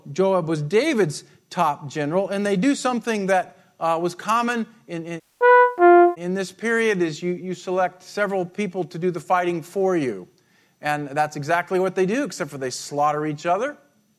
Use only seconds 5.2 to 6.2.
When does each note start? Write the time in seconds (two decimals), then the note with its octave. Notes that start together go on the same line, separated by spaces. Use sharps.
5.42 B4
5.80 F4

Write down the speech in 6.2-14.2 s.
in, this period is you, you select several people to do the fighting for you. And that's exactly what they do, except for they slaughter each other.